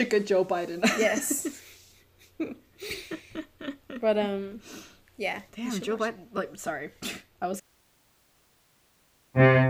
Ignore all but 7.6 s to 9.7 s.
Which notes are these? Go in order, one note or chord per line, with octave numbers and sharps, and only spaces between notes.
C3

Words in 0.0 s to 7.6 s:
good Joe Biden. yes. but um yeah. Damn, Joe Biden. Like, sorry, I was